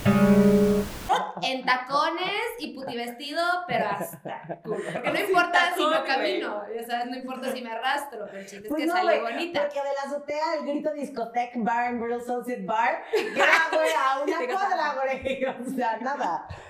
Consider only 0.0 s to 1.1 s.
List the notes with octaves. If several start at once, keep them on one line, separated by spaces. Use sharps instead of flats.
C#3 G3 G#3